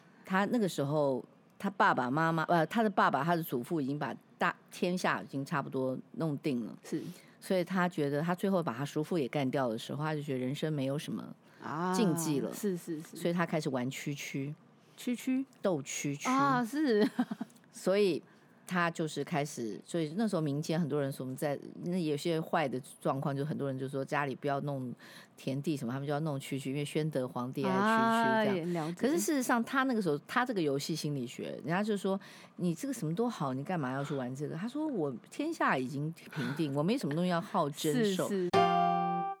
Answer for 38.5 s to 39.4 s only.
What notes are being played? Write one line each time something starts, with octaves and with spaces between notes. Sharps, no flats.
F3 G4 F5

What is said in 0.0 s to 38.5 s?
他那个时候，他爸爸妈妈呃，他的爸爸他的祖父已经把大天下已经差不多弄定了，是，所以他觉得他最后把他叔父也干掉的时候，他就觉得人生没有什么禁忌了，是是是，所以他开始玩蛐蛐，蛐蛐？斗蛐蛐。啊，是，所以。他就是开始，所以那时候民间很多人说，我们在那有些坏的状况，就很多人就说家里不要弄田地什么，他们就要弄蛐蛐，因为宣德皇帝爱蛐蛐这样。可是事实上，他那个时候他这个游戏心理学，人家就说你这个什么都好，你干嘛要去玩这个？他说我天下已经平定，我没什么东西要好 争受，